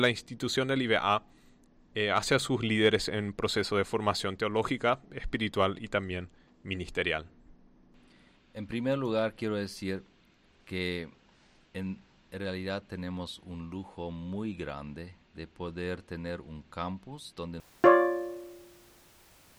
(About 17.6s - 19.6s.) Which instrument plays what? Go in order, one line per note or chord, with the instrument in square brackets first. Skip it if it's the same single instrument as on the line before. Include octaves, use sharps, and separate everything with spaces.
[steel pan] F4 C#5 D5